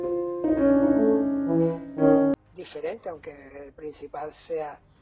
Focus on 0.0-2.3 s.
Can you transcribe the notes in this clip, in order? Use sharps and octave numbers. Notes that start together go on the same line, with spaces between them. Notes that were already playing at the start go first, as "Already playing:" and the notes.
Already playing: F4 C5
D#4
C#4
D4
D#4
A3
E3
D#3 C#4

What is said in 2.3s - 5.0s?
diferentes, aunque el principal sea